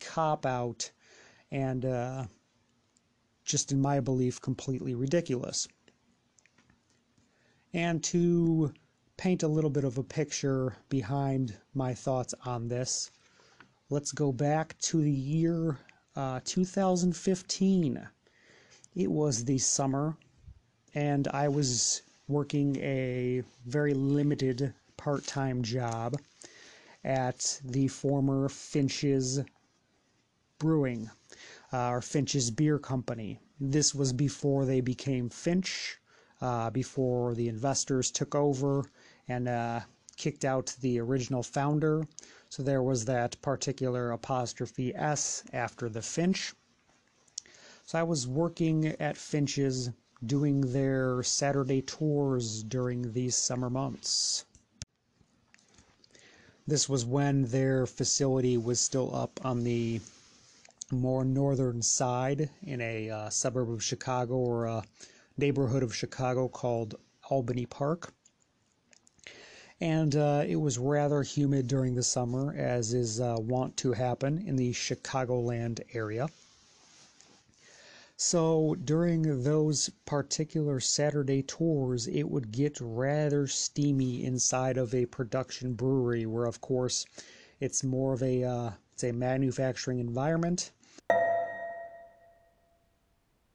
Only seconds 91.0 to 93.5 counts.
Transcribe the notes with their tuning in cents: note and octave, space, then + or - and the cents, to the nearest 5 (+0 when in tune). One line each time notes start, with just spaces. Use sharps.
E5 +45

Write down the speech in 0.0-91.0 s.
cop out and uh, just in my belief, completely ridiculous. And to paint a little bit of a picture behind my thoughts on this, let's go back to the year uh, 2015. It was the summer, and I was working a very limited part time job at the former Finch's Brewing uh, or Finch's Beer Company. This was before they became Finch, uh, before the investors took over and uh, kicked out the original founder. So there was that particular apostrophe S after the Finch. So I was working at Finch's doing their Saturday tours during these summer months. This was when their facility was still up on the more northern side in a uh, suburb of Chicago or a neighborhood of Chicago called Albany Park. And uh, it was rather humid during the summer, as is uh, wont to happen in the Chicagoland area. So during those particular Saturday tours, it would get rather steamy inside of a production brewery, where of course it's more of a uh, it's a manufacturing environment.